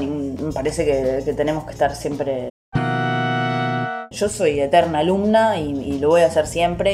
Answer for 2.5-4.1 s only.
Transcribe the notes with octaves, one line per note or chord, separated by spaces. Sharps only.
B2 D#3 F3 A#3 E5 F#5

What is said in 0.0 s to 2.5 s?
Ningún, me parece que, tenemos que estar siempre.